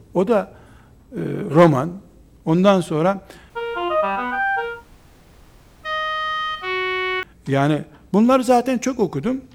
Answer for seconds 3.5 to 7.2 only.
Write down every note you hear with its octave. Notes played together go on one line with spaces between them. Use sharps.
A#4
F4
D#5
G3
B3
G5
A#4
D#5
F#4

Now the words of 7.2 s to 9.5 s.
yani bunları zaten çok okudum.